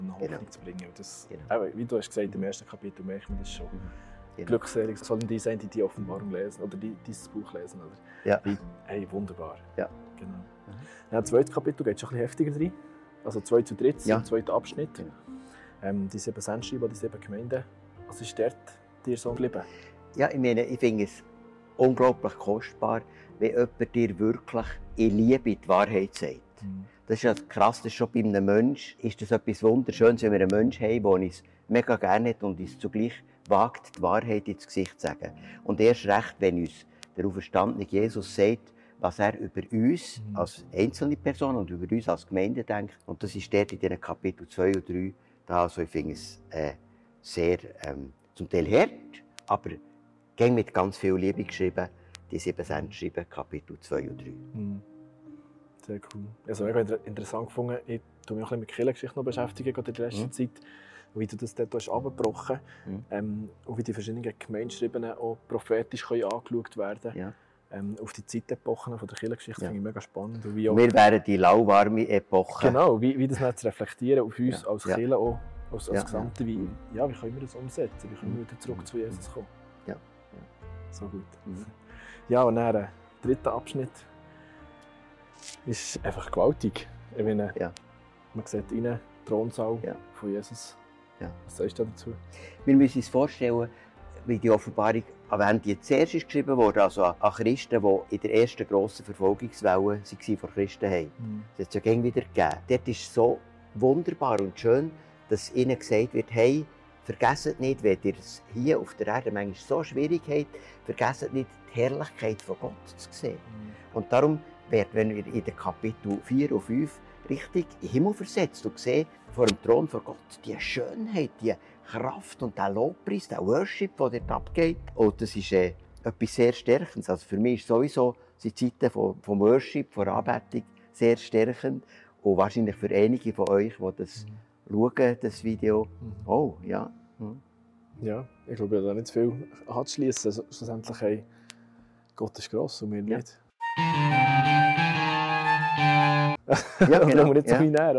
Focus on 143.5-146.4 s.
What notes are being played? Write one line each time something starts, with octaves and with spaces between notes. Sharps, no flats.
A#5
E3 A#5
D3
C3 G5
C#3
D3 G5
E3 G#5
D#3
A#5
A5
G#5
A5
A5
D3 G5
G#5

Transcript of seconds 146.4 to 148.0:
Ja, genau. wir nicht so ja. näher,